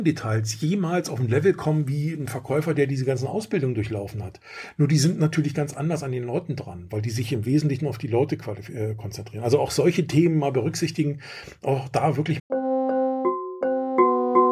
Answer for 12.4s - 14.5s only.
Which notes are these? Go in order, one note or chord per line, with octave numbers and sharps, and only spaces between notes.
C4 C5
C5
F#4
C4 C5
B3 F#4
F#4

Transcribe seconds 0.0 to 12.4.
Details jemals auf ein Level kommen wie ein Verkäufer, der diese ganzen Ausbildungen durchlaufen hat. Nur die sind natürlich ganz anders an den Leuten dran, weil die sich im Wesentlichen auf die Leute äh, konzentrieren. Also auch solche Themen mal berücksichtigen, auch da wirklich